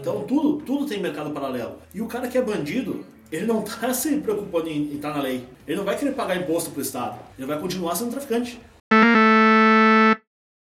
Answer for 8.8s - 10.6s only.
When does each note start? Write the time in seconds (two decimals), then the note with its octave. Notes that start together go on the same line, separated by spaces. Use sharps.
8.91 A3
9.02 A#3
9.15 A3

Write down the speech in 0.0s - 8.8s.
Então tudo, tudo tem mercado paralelo. E o cara que é bandido, ele não tá se preocupando em estar na lei. Ele não vai querer pagar imposto pro estado. Ele vai continuar sendo traficante.